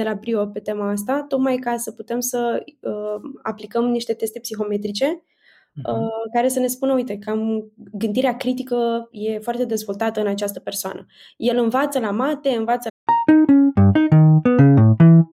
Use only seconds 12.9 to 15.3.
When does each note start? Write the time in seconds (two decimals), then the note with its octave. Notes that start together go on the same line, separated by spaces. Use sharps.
13.09 A#5
13.28 D#4
13.49 C#4
13.77 G2
13.95 D#4
14.12 D#3
14.45 B3
14.59 C#3
14.77 A2
15.00 E3